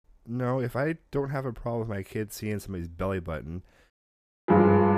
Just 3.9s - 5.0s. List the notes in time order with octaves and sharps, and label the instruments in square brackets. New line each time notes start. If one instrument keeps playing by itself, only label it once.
[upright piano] G2 F3 G#3